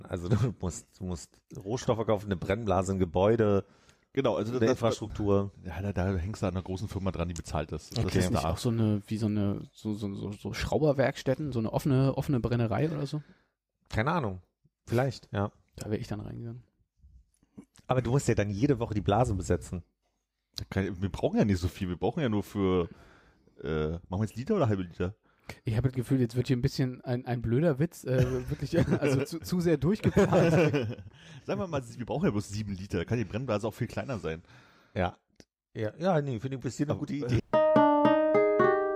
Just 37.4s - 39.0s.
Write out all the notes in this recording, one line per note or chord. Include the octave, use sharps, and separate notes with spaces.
D#4
D4
D#4
G#4
F#4 G4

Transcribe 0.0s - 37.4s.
Also du musst, du musst Rohstoffe kaufen, eine Brennblase, ein Gebäude, Genau, also das, Infrastruktur. ja, da, da hängst du an einer großen Firma dran, die bezahlt das. das Okay. ist Ist nicht da. auch so eine, wie so eine, so, so, so, so Schrauberwerkstätten, so eine offene, offene Brennerei oder so? Keine Ahnung. Vielleicht, ja. Da wäre ich dann reingegangen. Aber du musst ja dann jede Woche die Blase besetzen. Wir brauchen ja nicht so viel, wir brauchen ja nur für, äh, machen wir jetzt Liter oder halbe Liter? Ich habe das Gefühl, jetzt wird hier ein bisschen ein, ein blöder Witz, äh, wirklich, also zu, zu sehr durchgeplant. Sagen wir mal, wir brauchen ja bloß sieben Liter, da kann die Brennblase auch viel kleiner sein. Ja. Ja, ja, nee, finde ich bis hier eine gute Idee.